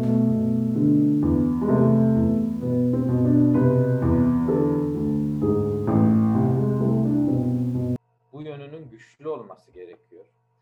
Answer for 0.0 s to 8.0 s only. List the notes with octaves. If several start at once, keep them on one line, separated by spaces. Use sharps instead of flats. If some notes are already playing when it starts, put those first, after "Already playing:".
Already playing: B2 A3
B2
D3
E2
G#3
C3 A3
E2
B2 B3
C4
B2
D4
C3 B4
E2
D3 A4
D2
G#2 G#4
A1
C3
G#3
C2 A3
D4
B2 C4
B2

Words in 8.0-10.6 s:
Bu yönünün güçlü olması gerekiyor.